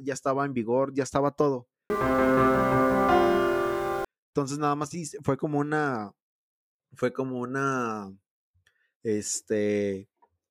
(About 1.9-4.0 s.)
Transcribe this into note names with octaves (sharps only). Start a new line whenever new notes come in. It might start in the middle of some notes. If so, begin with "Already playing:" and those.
Already playing: G#3 G4
C3
C3
C3
G3
C3
G3
G3 F4
G3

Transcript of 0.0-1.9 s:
ya estaba en vigor, ya estaba todo.